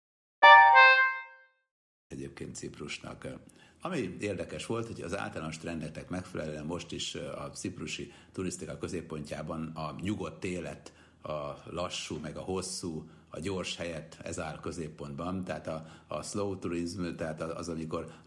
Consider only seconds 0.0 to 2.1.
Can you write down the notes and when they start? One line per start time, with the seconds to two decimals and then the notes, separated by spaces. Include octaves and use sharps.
0.43 D5 G5 A#5
0.75 C5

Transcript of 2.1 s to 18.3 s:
egyébként Ciprusnak. Ami érdekes volt, hogy az általános trendeknek megfelelően most is a ciprusi turisztika középpontjában a nyugodt élet a lassú, meg a hosszú, a gyors helyett ez áll középpontban, tehát a, a slow tourism, tehát az, amikor,